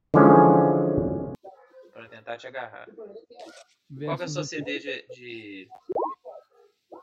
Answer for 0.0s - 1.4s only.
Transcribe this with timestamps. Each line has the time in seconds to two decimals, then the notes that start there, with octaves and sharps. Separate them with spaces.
0.14 D3 E3 F3 G#3 C#4